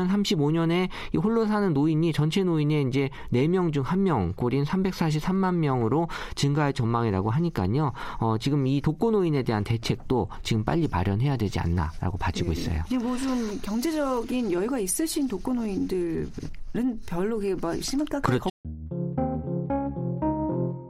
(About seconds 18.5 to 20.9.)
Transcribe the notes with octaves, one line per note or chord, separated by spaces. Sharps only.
D#2
C#3 F3
D#2 C4
C#3 F3
C#2 C#4
C3 F3
C#2 D#4
C3 F3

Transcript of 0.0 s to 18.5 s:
2035년에 이 홀로 사는 노인이 전체 노인의 이제 4명 중 1명 꼴인 343만 명으로 증가할 전망이라고 하니까요. 어, 지금 이 독거 노인에 대한 대책도 지금 빨리 마련해야 되지 않나라고 봐지고 네. 있어요. 뭐좀 경제적인 여유가 있으신 독거 노인들 은 별로 그게 뭐 심각하게 그렇죠.